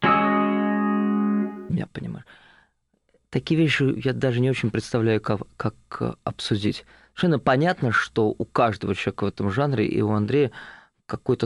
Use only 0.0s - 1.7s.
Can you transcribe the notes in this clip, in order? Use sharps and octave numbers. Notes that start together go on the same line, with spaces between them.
G#3 C#4 F#4 D#5 E6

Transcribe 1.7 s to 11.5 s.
меня понимаешь. Такие вещи я даже не очень представляю, как, как обсудить. Совершенно понятно, что у каждого человека в этом жанре и у Андрея какой-то